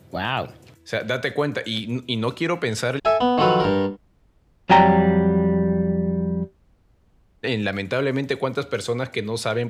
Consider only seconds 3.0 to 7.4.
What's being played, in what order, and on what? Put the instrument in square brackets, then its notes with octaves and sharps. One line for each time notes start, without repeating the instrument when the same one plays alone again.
[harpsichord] A4 E5 G#5
B3
D#3 F3 F#3 A4 B4
G2 A#4
[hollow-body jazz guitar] F2 F#3 G3 G5 A#5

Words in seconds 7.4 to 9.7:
en lamentablemente cuántas personas que no saben,